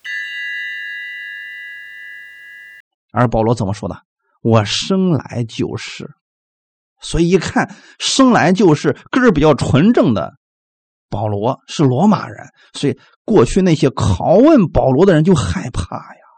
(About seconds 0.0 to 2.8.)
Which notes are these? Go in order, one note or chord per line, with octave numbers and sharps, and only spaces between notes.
G#6 A6 B6 F7 F#7